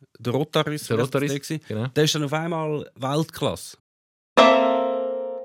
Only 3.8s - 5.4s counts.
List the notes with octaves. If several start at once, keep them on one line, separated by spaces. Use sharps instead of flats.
A#3 C4 A4 E5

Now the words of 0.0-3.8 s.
Der Rotaris. Der Rotaris, der genau. Der ist dann auf einmal Weltklasse.